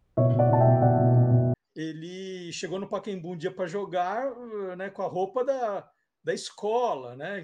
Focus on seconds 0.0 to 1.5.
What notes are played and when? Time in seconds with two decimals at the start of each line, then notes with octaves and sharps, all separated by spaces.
0.17 B2 C#5 E5
0.33 B2
0.39 D5 F#5
0.50 B2 A5
0.61 E5 G5
0.66 B2
0.82 B2 D5 F#5
0.98 B2
1.14 B2
1.31 B2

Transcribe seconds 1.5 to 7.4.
ele chegou no Pacaembu um dia para jogar né, com a roupa da, da escola, né?